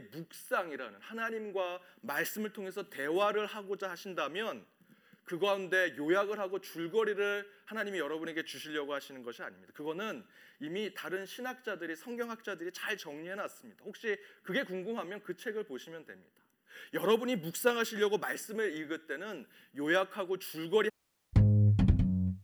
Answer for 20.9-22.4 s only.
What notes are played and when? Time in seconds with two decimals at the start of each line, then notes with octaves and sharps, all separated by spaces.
21.36 G#2
21.79 F#2
21.88 E2
21.99 F#2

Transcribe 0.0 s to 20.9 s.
묵상이라는 하나님과 말씀을 통해서 대화를 하고자 하신다면 그 가운데 요약을 하고 줄거리를 하나님이 여러분에게 주시려고 하시는 것이 아닙니다. 그거는 이미 다른 신학자들이 성경학자들이 잘 정리해 놨습니다. 혹시 그게 궁금하면 그 책을 보시면 됩니다. 여러분이 묵상하시려고 말씀을 읽을 때는 요약하고 줄거리